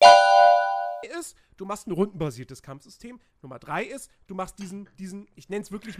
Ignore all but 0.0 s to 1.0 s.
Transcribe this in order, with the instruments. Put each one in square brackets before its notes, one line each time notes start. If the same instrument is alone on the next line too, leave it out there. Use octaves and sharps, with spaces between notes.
[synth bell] D5 F5 G5 B5 F#6